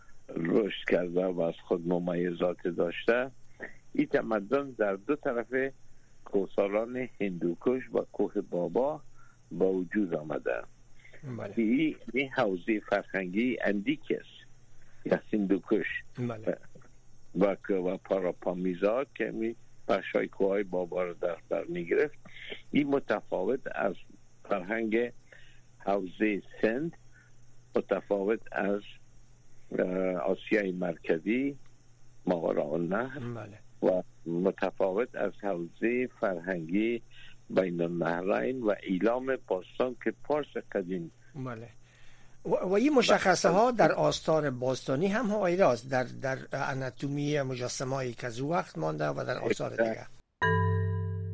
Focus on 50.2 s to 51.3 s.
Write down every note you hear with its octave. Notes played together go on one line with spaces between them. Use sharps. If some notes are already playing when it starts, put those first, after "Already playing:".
G2 E3 A4